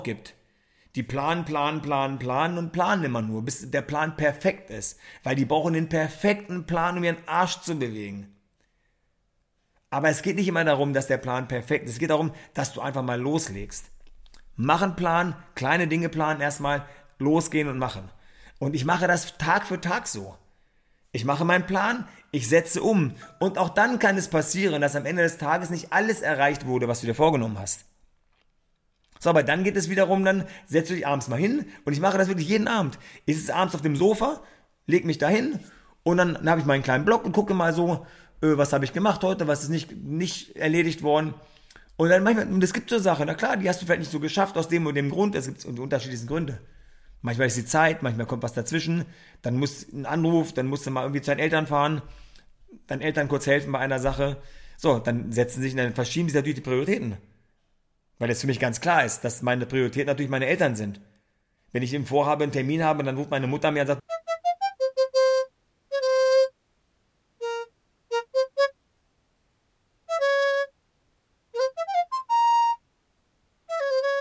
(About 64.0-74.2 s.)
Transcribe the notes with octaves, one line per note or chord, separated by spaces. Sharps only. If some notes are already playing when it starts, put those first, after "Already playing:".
E5
E5
F5
G5
C5
C5
C5
C#5
C5
A#4
A#4
C5
C#5
E5
C#5
A#4
C5
E5
G5
F5
C6
A#5
E5
C#5
C5
C#5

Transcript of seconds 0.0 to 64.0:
gibt. Die planen, planen, planen, planen und planen immer nur, bis der Plan perfekt ist. Weil die brauchen den perfekten Plan, um ihren Arsch zu bewegen. Aber es geht nicht immer darum, dass der Plan perfekt ist. Es geht darum, dass du einfach mal loslegst. Mach einen Plan, kleine Dinge planen erstmal, losgehen und machen. Und ich mache das Tag für Tag so. Ich mache meinen Plan, ich setze um. Und auch dann kann es passieren, dass am Ende des Tages nicht alles erreicht wurde, was du dir vorgenommen hast. So, aber dann geht es wiederum, dann setzt du dich abends mal hin und ich mache das wirklich jeden Abend. Ich sitze abends auf dem Sofa, leg mich dahin und dann, dann habe ich meinen kleinen Blog und gucke mal so, äh, was habe ich gemacht heute, was ist nicht, nicht erledigt worden. Und dann manchmal, und es gibt so Sachen, na klar, die hast du vielleicht nicht so geschafft aus dem und dem Grund, es gibt unterschiedliche Gründe. Manchmal ist die Zeit, manchmal kommt was dazwischen, dann muss ein Anruf, dann musst du mal irgendwie zu deinen Eltern fahren, deinen Eltern kurz helfen bei einer Sache. So, dann setzen sich, dann verschieben sich natürlich die Prioritäten. Weil es für mich ganz klar ist, dass meine Prioritäten natürlich meine Eltern sind. Wenn ich im Vorhabe einen Termin habe und dann ruft meine Mutter mir und sagt,